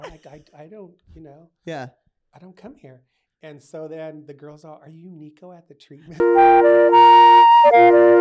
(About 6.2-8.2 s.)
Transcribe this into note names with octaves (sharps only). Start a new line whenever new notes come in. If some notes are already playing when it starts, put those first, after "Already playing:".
Already playing: F4 A#4
G5
D5
A#5
D5
F4 A#4 F5
D5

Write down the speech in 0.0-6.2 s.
Like I I don't you know Yeah. I don't come here. And so then the girls all, are you Nico at the treatment?